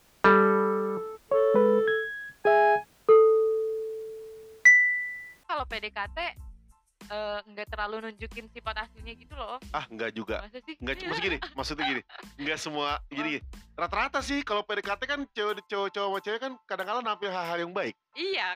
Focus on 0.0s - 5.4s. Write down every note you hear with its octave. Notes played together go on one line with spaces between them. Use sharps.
G3 A4
A4 C#5
G#3 B4
G#6
G#4 E5 G#5
A4
B6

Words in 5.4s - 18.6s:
kalau PDKT eh, nggak terlalu nunjukin sifat aslinya gitu loh. Ah, enggak juga. Masa sih? Enggak maksud gini, maksudnya gini. Enggak semua jadi gini. Rata-rata sih kalau PDKT kan cewek cowok cowok sama cewek kan kadang-kadang nampil hal-hal yang baik. Iya